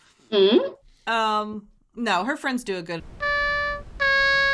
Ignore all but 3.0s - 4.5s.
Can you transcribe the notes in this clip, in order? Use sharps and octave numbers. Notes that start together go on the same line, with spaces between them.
D5
C#5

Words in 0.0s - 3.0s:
Hmm? Um no her friends do a good